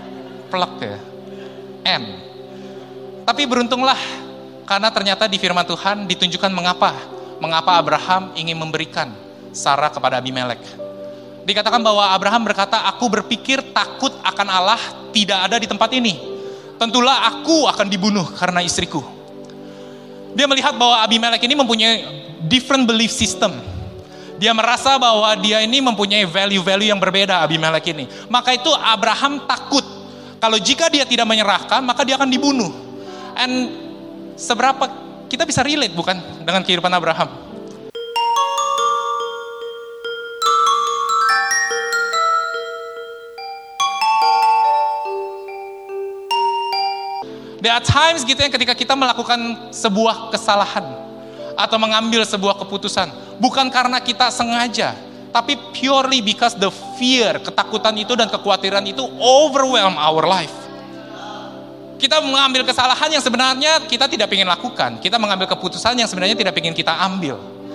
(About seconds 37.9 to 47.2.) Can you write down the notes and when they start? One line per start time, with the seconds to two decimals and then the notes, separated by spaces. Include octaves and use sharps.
37.95 A#4
38.16 A#5
38.36 C#5 C#6
38.58 D6
38.78 A#4 D6
39.20 A#4
39.62 A#4
40.04 A#4
40.42 E6
40.45 A#4 D6
40.67 C#6
40.87 A#4 D6
41.09 E6
41.21 G6
41.29 G5 A6
41.51 A#6
41.71 A#4
41.93 F6
42.12 E5 E6
42.54 A#4
42.97 A#4
43.38 G5
43.80 G5 C#6
44.01 A5
44.22 A#4 G5
44.43 A5
44.64 D5
45.05 G4
45.48 G5
45.89 G4
46.31 G4 A#5
46.73 G5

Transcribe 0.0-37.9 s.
Plek ya. N. Tapi beruntunglah karena ternyata di firman Tuhan ditunjukkan mengapa. Mengapa Abraham ingin memberikan Sarah kepada Abimelek. Dikatakan bahwa Abraham berkata, aku berpikir takut akan Allah tidak ada di tempat ini. Tentulah aku akan dibunuh karena istriku. Dia melihat bahwa Abimelek ini mempunyai different belief system. Dia merasa bahwa dia ini mempunyai value-value yang berbeda Abimelek ini. Maka itu Abraham takut. Kalau jika dia tidak menyerahkan, maka dia akan dibunuh. And seberapa kita bisa relate bukan dengan kehidupan Abraham?